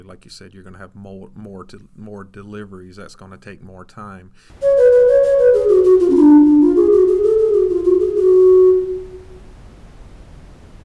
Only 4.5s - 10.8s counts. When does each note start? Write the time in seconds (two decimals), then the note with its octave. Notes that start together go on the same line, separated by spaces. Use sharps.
4.62 C#5
4.77 B4
4.92 B4
5.08 C#5
5.23 C#5
5.39 B4
5.54 G#4
5.69 F#4
5.84 F#4
6.00 F4
6.10 C#4
6.16 D4
6.46 D4
6.61 F4
6.76 G#4
6.92 F#4
7.08 G#4
7.23 A4
7.38 G#4
7.54 F#4
7.69 F4
7.85 F#4
8.00 G#4
8.16 F#4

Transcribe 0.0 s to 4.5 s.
like you said, you're going to have more more to more deliveries. That's going to take more time.